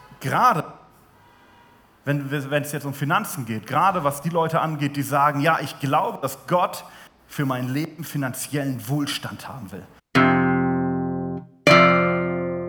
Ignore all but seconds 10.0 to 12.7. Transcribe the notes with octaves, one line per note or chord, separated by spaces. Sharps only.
F2 C3
F2 C3 F3 D5